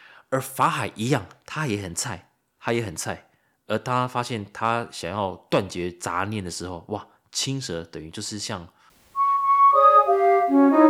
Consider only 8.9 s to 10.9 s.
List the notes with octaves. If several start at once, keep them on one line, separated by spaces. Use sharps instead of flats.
C#6
C#6
G#4 C#5 D5 D#6
G4 F5
C#4 F#4
D#4 E4 C#5 D#5